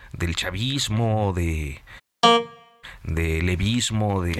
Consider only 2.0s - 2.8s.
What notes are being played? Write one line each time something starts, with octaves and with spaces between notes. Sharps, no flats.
A#3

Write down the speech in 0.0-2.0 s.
del chavismo, de,